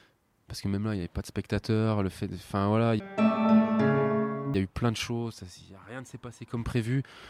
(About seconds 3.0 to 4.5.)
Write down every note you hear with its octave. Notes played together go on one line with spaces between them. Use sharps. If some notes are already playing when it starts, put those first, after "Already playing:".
Already playing: G3
A3 D5 E5
A3
C#3